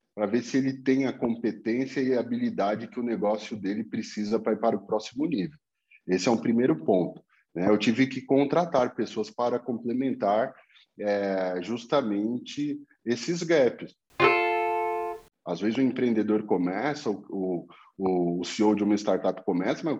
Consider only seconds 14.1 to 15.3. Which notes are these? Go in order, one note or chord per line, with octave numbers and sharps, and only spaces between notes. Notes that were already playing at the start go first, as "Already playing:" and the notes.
F4 F#4 A4